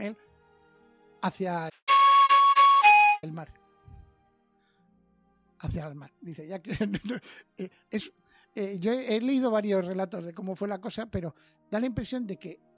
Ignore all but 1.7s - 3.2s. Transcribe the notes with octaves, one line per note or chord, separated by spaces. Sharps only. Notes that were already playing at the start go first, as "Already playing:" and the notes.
C#6
C#6
C#6
G#5